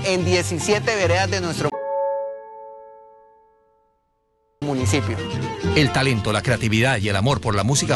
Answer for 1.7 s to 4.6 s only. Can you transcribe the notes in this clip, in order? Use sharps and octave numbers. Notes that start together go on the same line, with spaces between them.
A4 C#5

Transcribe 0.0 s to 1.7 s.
en 17 veredas de nuestro